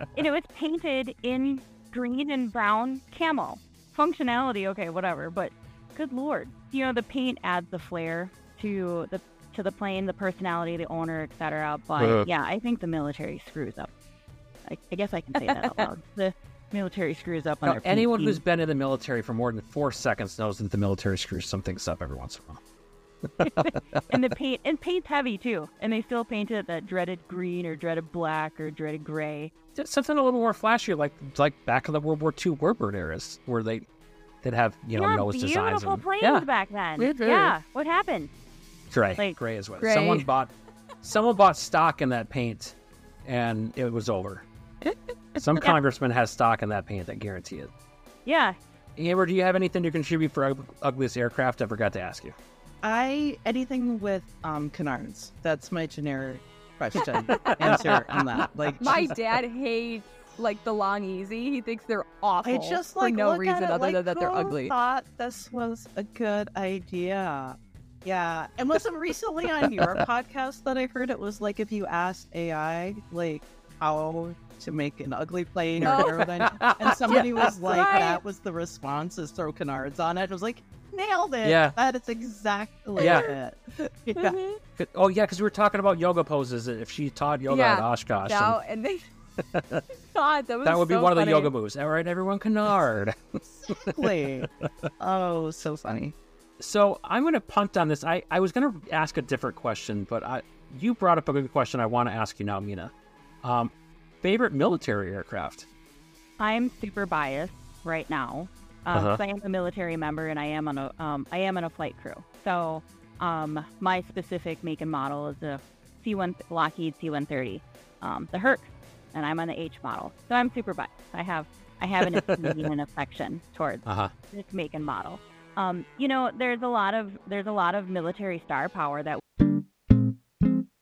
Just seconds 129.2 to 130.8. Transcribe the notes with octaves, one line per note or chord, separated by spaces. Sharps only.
D3 G3 A#3 D4
A#2 G#3 C4
F3 G#3 C4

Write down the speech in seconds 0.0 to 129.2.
and it was painted in green and brown camel. Functionality, okay, whatever, but good lord, you know the paint adds the flair to the to the plane, the personality, the owner, etc. But Uh. yeah, I think the military screws up. I, I guess I can say that out loud. The military screws up on anyone who's been in the military for more than four seconds knows that the military screws some things up every once in a while. and the paint and paint's heavy too, and they still paint it that dreaded green or dreaded black or dreaded gray. Just something a little more flashy, like like back in the World War II warbird eras, where they they'd have you know yeah, nose designs. beautiful planes yeah, back then. Yeah, very. What happened? gray, like- gray is what Gray. someone bought. Someone bought stock in that paint, and it was over. Some congressman has stock in that paint. I guarantee it. Yeah, Ambyr, do you have anything to contribute for ugliest aircraft? I forgot to ask you. I anything with um canards. That's my generic question answer on that. Like My dad hates like the Long-EZ. He thinks they're awful I just for like no reason it, other like, than that they're ugly. Thought this was a good idea. Yeah, and wasn't recently on your podcast that I heard it was like if you asked AI like how to make an ugly plane or Oh. whatever, and somebody was like, right. "That was the response is throw canards on it." I was like, "Nailed it! Yeah. that is exactly Yeah. it." yeah. Good- Oh yeah, because we were talking about yoga poses. If she taught yoga Yeah. at Oshkosh, and and they. God, that was that would be so one of the yoga moves. All right, everyone, canard. Exactly. oh, so funny. So I'm going to punt on this. I, I was going to ask a different question, but I, you brought up a good question. I want to ask you now, Mina. Um, favorite military aircraft? I'm super biased right now. Um, Uh-huh. 'cause I am a military member and I am on a um, I am on a flight crew. So um, my specific make and model is a C1 Lockheed C130, um, the Herc, and I'm on the H model. So I'm super biased. I have I have an opinion and affection towards Uh huh. this make and model. Um, you know, there's a lot of there's a lot of military star power that